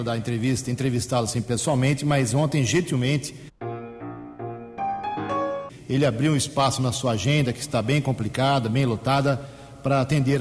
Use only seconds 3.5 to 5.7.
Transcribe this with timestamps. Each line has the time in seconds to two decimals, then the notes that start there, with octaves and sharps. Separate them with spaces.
3.61 A#2
4.00 A#1
4.39 A#2
4.78 G#1 G5
5.03 G#5
5.17 G#2 D#3
5.29 C#5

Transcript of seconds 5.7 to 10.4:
ele abriu um espaço na sua agenda que está bem complicada, bem lotada, para atender